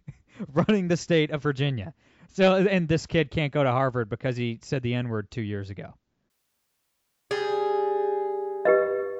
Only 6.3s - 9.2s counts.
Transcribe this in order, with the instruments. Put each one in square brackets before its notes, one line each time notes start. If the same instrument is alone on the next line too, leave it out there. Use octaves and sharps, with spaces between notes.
[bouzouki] G3 G#4
[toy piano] G4 B4 D#5